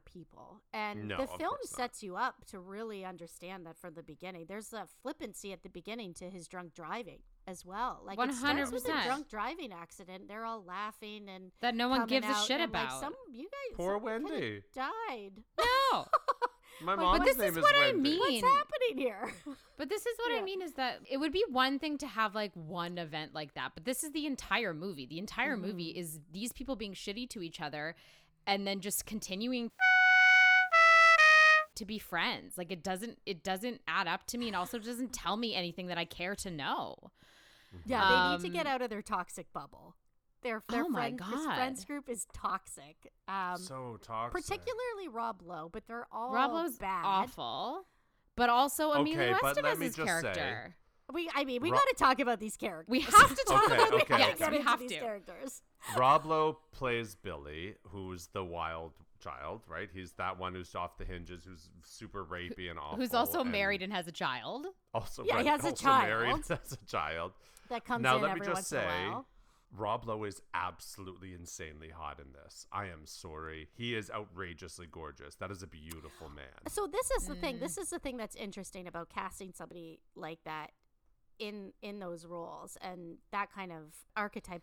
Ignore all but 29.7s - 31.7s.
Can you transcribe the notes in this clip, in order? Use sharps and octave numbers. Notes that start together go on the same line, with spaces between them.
F#5
E5
D#5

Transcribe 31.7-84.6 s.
to be friends. Like it doesn't it doesn't add up to me and also doesn't tell me anything that I care to know. Yeah, they need to Um, get out of their toxic bubble. Their, their Oh friend, This God. friends group is toxic. Um, so toxic. particularly Rob Lowe, but they're all Rob Lowe's bad. awful. But also Emilio Okay, but let me Estevez's just say- character. We, I mean, we Ro- got to talk about these characters. We have to talk Okay, about okay. Yes, Get we have these to. characters. Rob Lowe plays Billy, who's the wild child, right? He's that one who's off the hinges, who's super rapey and awful. Who's also and married and has a child. also Yeah, he has a also child. married has a child. That comes now in let every me just once say, in a while. Rob Lowe is absolutely insanely hot in this. I am sorry, he is outrageously gorgeous. That is a beautiful man. So this is the thing. Mm. This is the thing that's interesting about casting somebody like that in in those roles and that kind of archetype